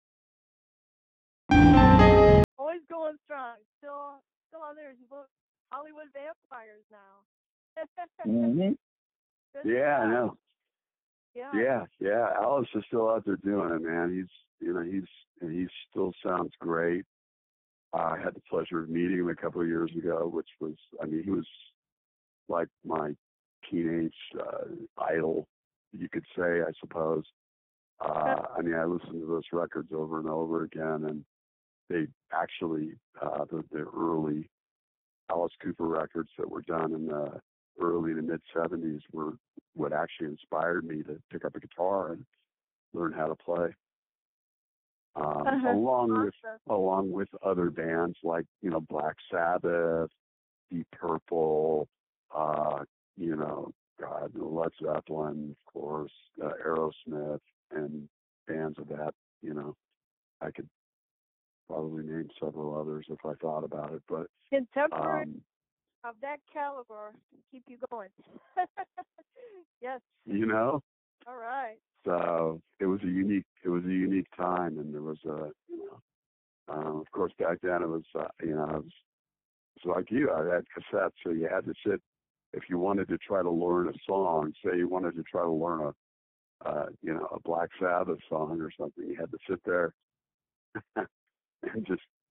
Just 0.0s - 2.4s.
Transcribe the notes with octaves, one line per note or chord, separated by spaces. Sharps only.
G#1 E2 D4 G5
A#1 F#2 C4 A5
G#4 D#5
D#1 C#2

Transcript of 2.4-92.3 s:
always going strong. Still still on there. Hollywood vampires now. mm-hmm. Yeah, I know. Yeah. Yeah, yeah. Alice is still out there doing it, man. He's you know, he's he still sounds great. I had the pleasure of meeting him a couple of years ago, which was I mean, he was like my teenage uh, idol, you could say, I suppose. Uh, I mean, I listened to those records over and over again, and they actually uh, the, the early Alice Cooper records that were done in the early to mid 70s were what actually inspired me to pick up a guitar and learn how to play. Um, uh-huh. along awesome. with along with other bands like you know Black Sabbath, Deep Purple, uh, you know, God, Led Zeppelin, of course, uh, Aerosmith, and bands of that. You know, I could probably name several others if I thought about it, but contemporary um, of that caliber to keep you going. yes. You know. All right. So it was a unique it was a unique time, and there was a you know, um, of course back then it was uh, you know it was, it was like you I had cassettes, so you had to sit if you wanted to try to learn a song. Say you wanted to try to learn a uh, you know a Black Sabbath song or something, you had to sit there and just